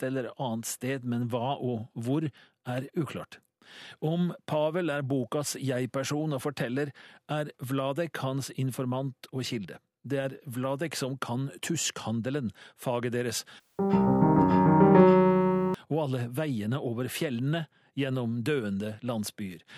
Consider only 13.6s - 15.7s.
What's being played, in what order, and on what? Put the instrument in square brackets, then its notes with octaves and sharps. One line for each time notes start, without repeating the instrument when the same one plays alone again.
[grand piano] G3
C2
C3
D#3
F#2
F#2
D#3
G3
F#3